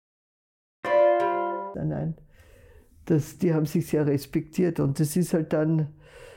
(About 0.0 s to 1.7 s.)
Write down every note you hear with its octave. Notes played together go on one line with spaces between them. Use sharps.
F4 B4 C5 D5
G3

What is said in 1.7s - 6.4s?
Nein, nein. Das, die haben sich sehr respektiert und das ist halt dann